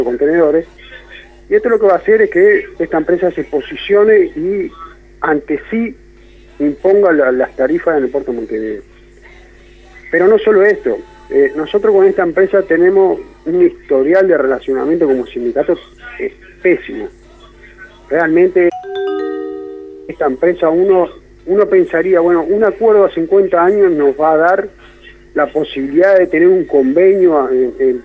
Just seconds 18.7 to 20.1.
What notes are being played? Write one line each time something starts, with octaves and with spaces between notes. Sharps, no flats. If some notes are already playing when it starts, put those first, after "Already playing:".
F#5
G4
G4
D#4
A#4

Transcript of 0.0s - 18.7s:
de contenedores, y esto lo que va a hacer es que esta empresa se posicione y ante sí imponga las tarifas en el puerto de Montevideo. Pero no solo esto, eh, nosotros con esta empresa tenemos un historial de relacionamiento como sindicatos pésimo. Realmente